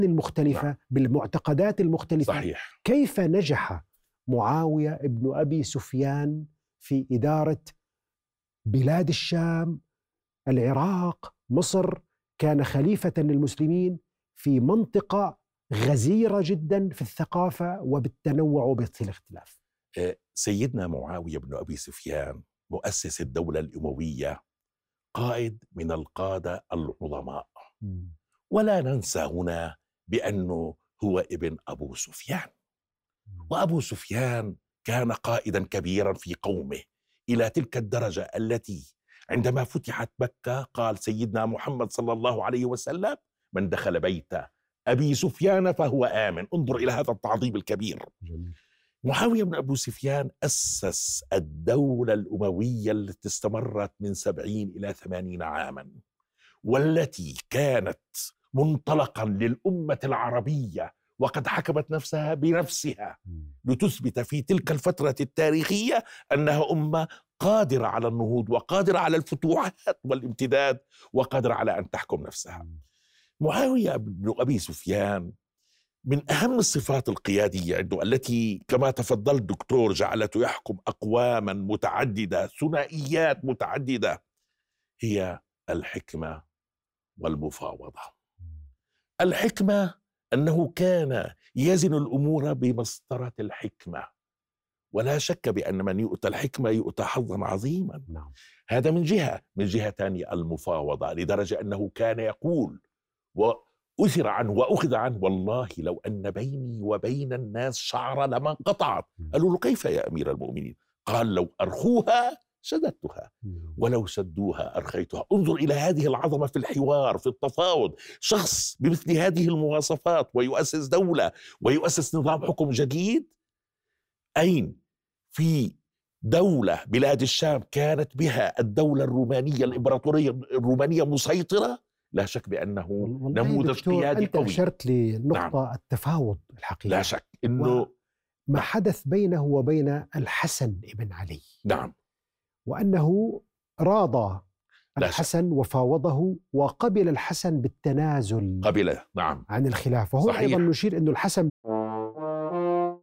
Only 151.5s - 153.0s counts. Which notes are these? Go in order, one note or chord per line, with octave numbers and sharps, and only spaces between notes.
A2
D#3
F3